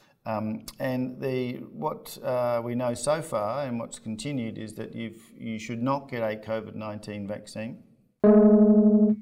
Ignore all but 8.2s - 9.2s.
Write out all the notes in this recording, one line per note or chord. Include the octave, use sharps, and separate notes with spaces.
G#3 A3